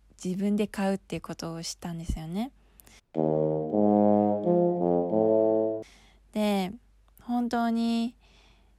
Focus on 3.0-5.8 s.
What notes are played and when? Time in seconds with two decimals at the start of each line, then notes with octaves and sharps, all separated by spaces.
3.16 D#2
3.72 G#2
4.45 F3
4.79 F2
5.11 A2